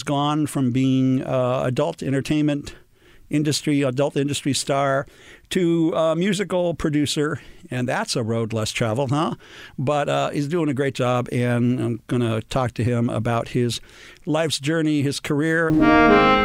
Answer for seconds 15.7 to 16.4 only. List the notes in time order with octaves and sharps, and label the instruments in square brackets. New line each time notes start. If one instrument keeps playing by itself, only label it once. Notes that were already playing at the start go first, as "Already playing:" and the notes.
Already playing: [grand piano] D#3
[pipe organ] A#3 [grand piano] D#4
[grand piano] G#3 [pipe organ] C4